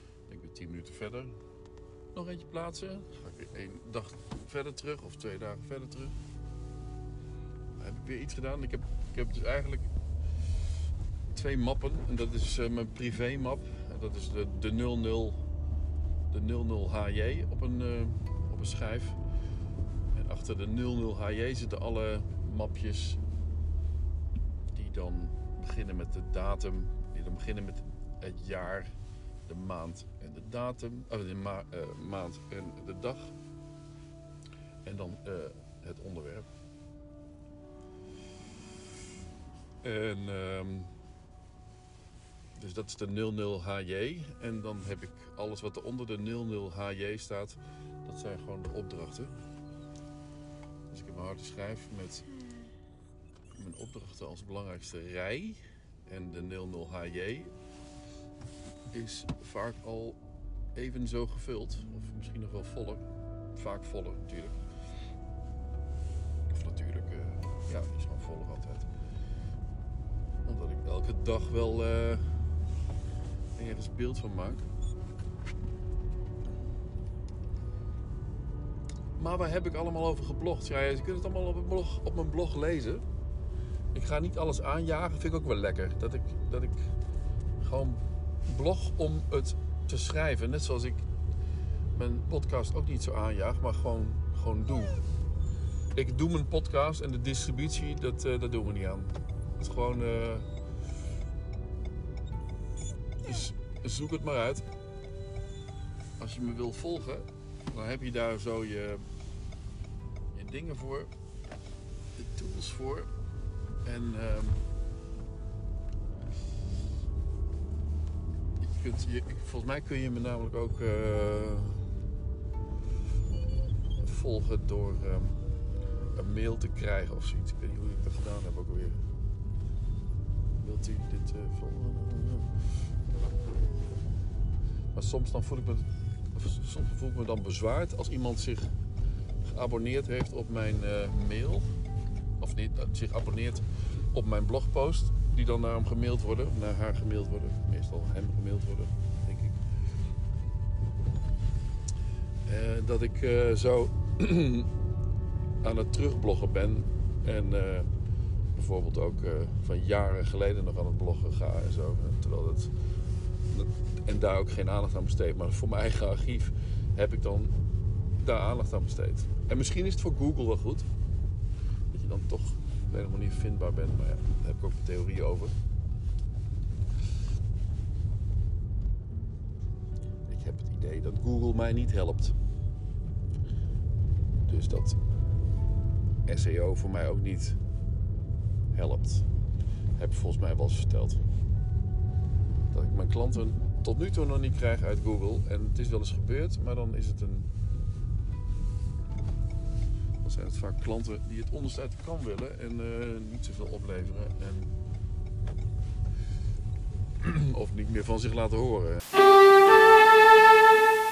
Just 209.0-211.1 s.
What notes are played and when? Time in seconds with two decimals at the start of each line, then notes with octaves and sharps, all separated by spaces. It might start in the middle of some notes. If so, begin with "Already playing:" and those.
209.14 G4
209.68 A4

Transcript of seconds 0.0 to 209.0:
denk ik weer 10 minuten verder. Nog eentje plaatsen. Dan ga ik weer één dag verder terug of twee dagen verder terug. Heb ik weer iets gedaan. Ik heb, ik heb dus eigenlijk twee mappen. En dat is eh, mijn privé map. En dat is de, de 00, de 00HJ op een, eh, op een schijf. En achter de 00HJ zitten alle mapjes die dan beginnen met de datum, die dan beginnen met het jaar de maand en de datum, of de eh, maand en de dag. En dan eh, het onderwerp. En ehm, dus dat is de 00HJ. En dan heb ik alles wat er onder de 00HJ staat. Dat zijn gewoon de opdrachten. Dus ik heb een harde schijf met mijn opdrachten als belangrijkste rij. En de 00HJ is vaak al even zo gevuld. Of misschien nog wel voller. Vaak voller natuurlijk. Of natuurlijk, eh, ja, is gewoon voller altijd. Omdat ik elke dag wel eh, ergens beeld van maak. Maar waar heb ik allemaal over geblogd? Ja, je kunt het allemaal op, mijn blog, op mijn blog lezen. Ik ga niet alles aanjagen, vind ik ook wel lekker. Dat ik, dat ik gewoon blog om het te schrijven. Net zoals ik mijn podcast ook niet zo aanjaag, maar gewoon, gewoon doe. Ik doe mijn podcast en de distributie, dat, eh, dat doen we niet aan. Het is gewoon... eh, zoek het maar uit. Als je me wil volgen, dan heb je daar zo je, je dingen voor. De tools voor. En ehm, volgens mij kun je me namelijk ook eh, volgen door ehm, een mail te krijgen of zoiets. Ik weet niet hoe ik dat gedaan heb ook alweer. Wilt u dit eh, volgen? Maar soms dan voel ik me, soms voel ik me dan bezwaard als iemand zich geabonneerd heeft op mijn eh, mail. Of niet, zich abonneert op mijn blogpost. Die dan naar hem gemaild worden. of Naar haar gemaild worden. Meestal hem gemaild worden, denk ik. Eh, dat ik eh, zo aan het terugbloggen ben. En eh, bijvoorbeeld ook van jaren geleden nog aan het bloggen ga en zo. Terwijl het en daar ook geen aandacht aan besteed. Maar voor mijn eigen archief heb ik dan daar aandacht aan besteed. En misschien is het voor Google wel goed. Dat je dan toch op een of manier vindbaar bent. Maar ja, daar heb ik ook een theorie over. Ik heb het idee dat Google mij niet helpt. Dus dat SEO voor mij ook niet helpt. Heb volgens mij wel eens verteld dat ik mijn klanten tot nu toe nog niet krijg uit Google. En het is wel eens gebeurd, maar dan is het een. Het vaak klanten die het onderste uit de kan willen en eh, niet zoveel opleveren. En of niet meer van zich laten horen.